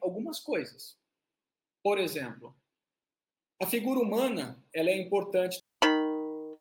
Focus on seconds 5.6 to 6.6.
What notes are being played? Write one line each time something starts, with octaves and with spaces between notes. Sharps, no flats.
D#3 B5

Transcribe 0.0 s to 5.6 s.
algumas coisas. Por exemplo, a figura humana ela é importante